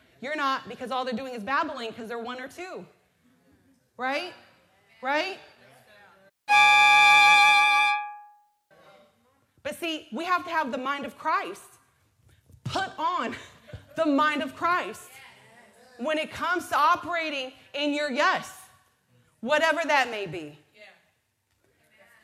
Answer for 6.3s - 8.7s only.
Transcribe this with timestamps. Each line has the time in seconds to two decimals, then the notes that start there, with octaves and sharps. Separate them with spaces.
6.49 G#5 D6